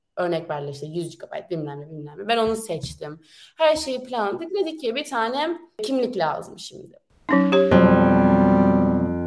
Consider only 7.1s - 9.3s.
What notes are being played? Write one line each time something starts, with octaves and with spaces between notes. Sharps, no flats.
F#3 C#4 D#4
G4 C#5
F2 B2 F#3 G3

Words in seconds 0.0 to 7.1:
örnek verdiler işte 100 GB bilmem ne bilmem ne. Ben onu seçtim. Her şeyi planladık. Dedi ki bir tane kimlik lazım şimdi.